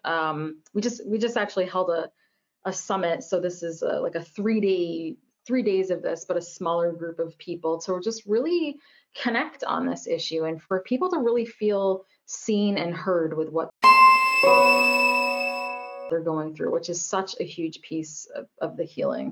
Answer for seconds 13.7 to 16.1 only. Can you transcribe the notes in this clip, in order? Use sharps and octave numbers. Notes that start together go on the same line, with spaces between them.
C6 E7
B3 C#5